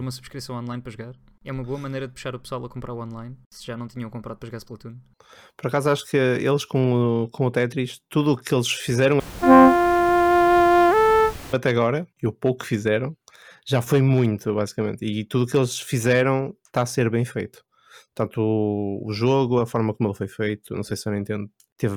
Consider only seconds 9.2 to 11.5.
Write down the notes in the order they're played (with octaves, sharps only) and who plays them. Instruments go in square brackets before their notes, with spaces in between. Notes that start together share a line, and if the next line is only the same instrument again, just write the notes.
[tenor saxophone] C4 [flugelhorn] F4
[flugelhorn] A4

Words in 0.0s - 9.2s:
uma subscrição online para jogar. É uma boa maneira de puxar o pessoal a comprar o online, se já não tinham comprado para jogar Splatoon. Por acaso acho que eles com o, com o Tetris, tudo o que eles fizeram